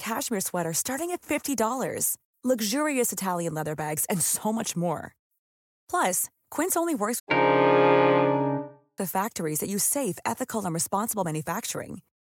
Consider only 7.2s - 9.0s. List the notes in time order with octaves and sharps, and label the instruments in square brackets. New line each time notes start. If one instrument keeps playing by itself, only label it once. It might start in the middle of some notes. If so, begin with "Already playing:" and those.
[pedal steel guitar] C#3 D#4 A#4 [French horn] F3 [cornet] D4 [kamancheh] G#4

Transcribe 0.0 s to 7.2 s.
cashmere sweaters starting at $50, luxurious Italian leather bags, and so much more. Plus, Quince only works